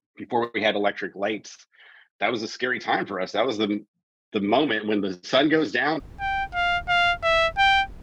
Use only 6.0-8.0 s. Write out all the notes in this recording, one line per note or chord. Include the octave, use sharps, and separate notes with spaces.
G5
F5
F5
E5
G5